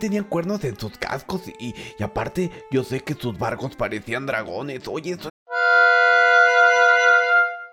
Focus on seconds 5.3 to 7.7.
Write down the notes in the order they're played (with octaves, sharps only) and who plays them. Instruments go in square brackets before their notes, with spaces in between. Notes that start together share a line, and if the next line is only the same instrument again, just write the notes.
[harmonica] B4 F5